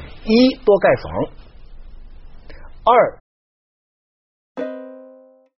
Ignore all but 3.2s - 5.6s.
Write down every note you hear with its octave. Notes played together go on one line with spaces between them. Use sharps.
C4 B4 D#5